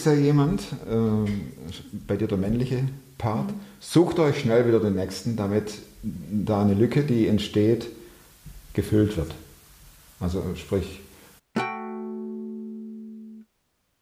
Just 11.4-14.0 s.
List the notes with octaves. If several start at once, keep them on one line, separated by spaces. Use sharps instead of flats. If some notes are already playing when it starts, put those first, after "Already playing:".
A3 F#4 G5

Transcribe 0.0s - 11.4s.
ja jemand, äh, bei dir der männliche Part, mhm. sucht euch schnell wieder den nächsten, damit da eine Lücke, die entsteht, gefüllt wird. Also sprich,